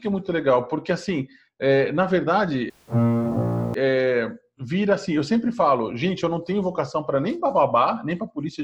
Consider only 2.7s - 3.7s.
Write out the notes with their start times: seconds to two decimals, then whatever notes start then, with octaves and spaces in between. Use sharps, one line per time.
2.89 A#2
3.29 A#1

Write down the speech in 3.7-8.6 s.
é, vira assim, eu sempre falo, gente, eu não tenho vocação para nem bababá, nem para polícia